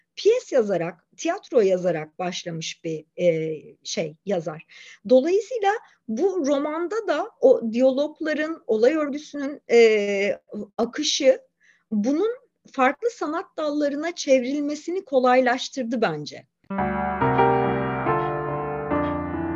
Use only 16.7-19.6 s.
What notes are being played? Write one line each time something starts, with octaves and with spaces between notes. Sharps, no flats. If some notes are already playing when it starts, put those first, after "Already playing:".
Already playing: G3
D2
C3 A#4
G4 A#4
C2
D3 F4 A4
D3
F2 D4
E3